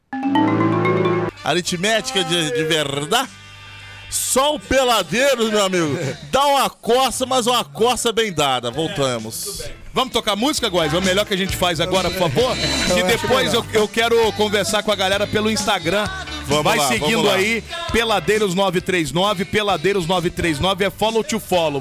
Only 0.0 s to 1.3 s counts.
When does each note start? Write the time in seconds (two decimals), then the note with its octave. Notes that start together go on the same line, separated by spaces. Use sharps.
0.13 C4
0.22 A2 E3 G3 C#4
0.35 D#4
0.48 E4
0.60 E4
0.72 F4
0.85 F#4
0.97 F#4
1.05 F4
1.13 F#4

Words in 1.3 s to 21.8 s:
Aritmética de, de verdade? Só o peladeiro, meu amigo, dá uma coça, mas uma coça bem dada. Voltamos. Vamos tocar música, Góis? É o melhor que a gente faz agora, por favor? E depois eu, eu quero conversar com a galera pelo Instagram. Vamos Vai lá, seguindo vamos lá. aí, Peladeiros939, Peladeiros939 é follow to follow.